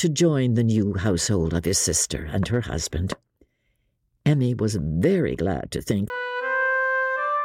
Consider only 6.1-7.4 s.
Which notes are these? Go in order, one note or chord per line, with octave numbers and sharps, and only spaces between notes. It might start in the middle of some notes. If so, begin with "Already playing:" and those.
Already playing: B4
C5
D5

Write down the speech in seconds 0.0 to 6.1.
to join the new household of his sister and her husband. Emmy was very glad to think